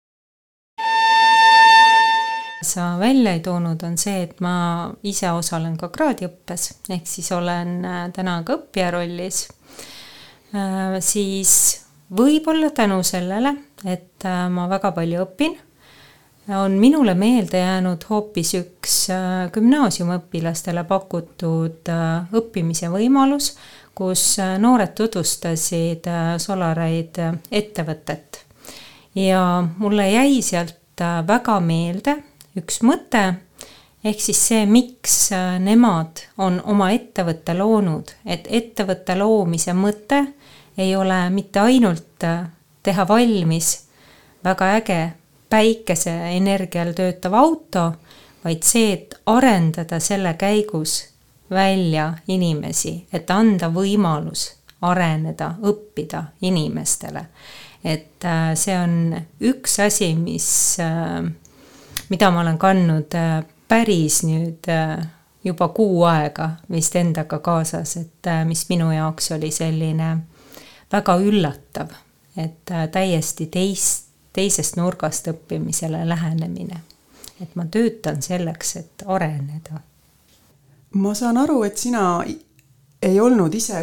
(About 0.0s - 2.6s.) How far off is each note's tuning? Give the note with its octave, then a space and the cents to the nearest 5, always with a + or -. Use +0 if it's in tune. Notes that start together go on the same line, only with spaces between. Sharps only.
A5 +35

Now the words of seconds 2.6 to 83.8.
sa välja ei toonud, on see, et ma ise osalen ka kraadiõppes, ehk siis olen äh, täna ka õppija rollis, äh, siis võib-olla tänu sellele, et äh, ma väga palju õpin, on minule meelde jäänud hoopis üks äh, gümnaasiumiõpilastele pakutud äh, õppimise võimalus, kus noored tutvustasid Solareid ettevõtet. ja mulle jäi sealt väga meelde üks mõte, ehk siis see, miks nemad on oma ettevõtte loonud, et ettevõtte loomise mõte ei ole mitte ainult teha valmis väga äge päikeseenergial töötav auto, vaid see, et arendada selle käigus välja inimesi, et anda võimalus areneda, õppida inimestele. et äh, see on üks asi, mis, äh, mida ma olen kandnud päris nüüd juba kuu aega vist endaga kaasas, et mis minu jaoks oli selline väga üllatav, et äh, täiesti teist, teisest nurgast õppimisele lähenemine. et ma töötan selleks, et areneda. ma saan aru, et sina ei olnud ise